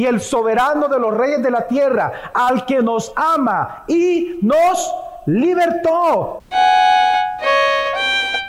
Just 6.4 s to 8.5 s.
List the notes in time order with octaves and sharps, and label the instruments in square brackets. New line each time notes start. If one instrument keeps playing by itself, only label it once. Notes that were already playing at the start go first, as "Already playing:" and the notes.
[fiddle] F#5 G#5
C#5 D#5
G5